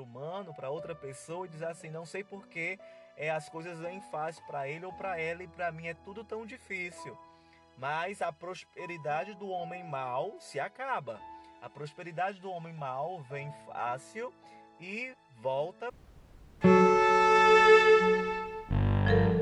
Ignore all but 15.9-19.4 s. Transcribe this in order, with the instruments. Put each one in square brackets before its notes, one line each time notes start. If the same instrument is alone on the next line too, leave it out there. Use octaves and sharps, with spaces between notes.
[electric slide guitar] F#3 [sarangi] A4
[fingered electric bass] G1
[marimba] F3 A4 A#4